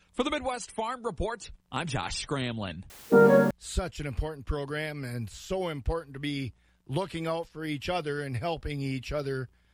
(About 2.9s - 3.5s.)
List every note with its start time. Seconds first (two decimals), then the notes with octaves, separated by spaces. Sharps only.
3.11 D3 G3 A#3 D4 F#4 A#4
3.28 C#5